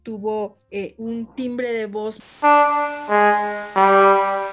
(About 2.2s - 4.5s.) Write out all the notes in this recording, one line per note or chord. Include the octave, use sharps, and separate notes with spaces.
D4
G#3
G3